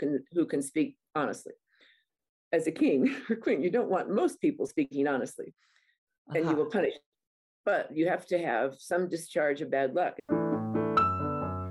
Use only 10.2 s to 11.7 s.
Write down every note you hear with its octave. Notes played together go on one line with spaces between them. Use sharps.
E3 A3 D4
A2
E3 A3 D4
F#2 E6
D3 B3 D4
F#2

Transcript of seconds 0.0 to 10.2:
can who can speak honestly. As a king or queen, you don't want most people speaking honestly, and uh-huh. you will punish but you have to have some discharge of bad luck.